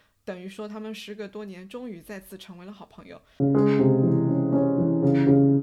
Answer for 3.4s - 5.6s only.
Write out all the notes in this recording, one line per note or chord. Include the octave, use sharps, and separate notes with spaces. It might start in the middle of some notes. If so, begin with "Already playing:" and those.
Already playing: C#3
G#3
C3
E3
C#4
C#4
E3
C#3
C#3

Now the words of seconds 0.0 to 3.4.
等于说他们时隔多年终于再次成为了好朋友。